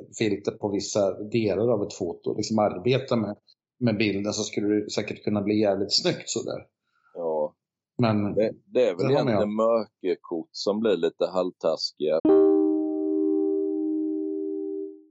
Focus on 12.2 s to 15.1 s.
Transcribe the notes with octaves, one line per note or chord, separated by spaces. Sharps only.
D#4 G4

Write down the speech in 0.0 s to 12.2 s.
filter på vissa delar av ett foto. Liksom arbeta med, med bilden så skulle det säkert kunna bli jävligt snyggt sådär. Ja, Men det, det är väl egentligen mörkerkort som blir lite halvtaskiga.